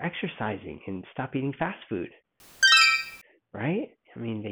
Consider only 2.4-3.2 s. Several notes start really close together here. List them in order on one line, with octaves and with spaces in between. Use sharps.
G6 A#6 E6 D#7 D7